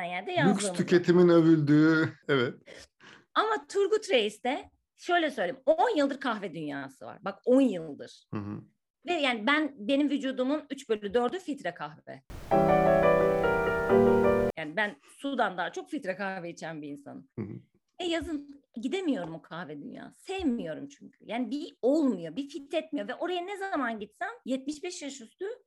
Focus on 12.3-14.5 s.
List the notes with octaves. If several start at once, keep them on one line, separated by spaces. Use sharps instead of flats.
E3 G3 C#4 E5 G5
D5 F#5
C#5 E5
B4 D5
G4 B4
A#4
A#4
A#2 G3 A#3 G4 B4
A#4
B4 D5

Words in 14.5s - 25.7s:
Yani ben sudan daha çok filtre kahve içen bir insanım. Hı hı. E yazın gidemiyorum o kahve dünyası. Sevmiyorum çünkü. Yani bir olmuyor, bir fit etmiyor ve oraya ne zaman gitsem 75 yaş üstü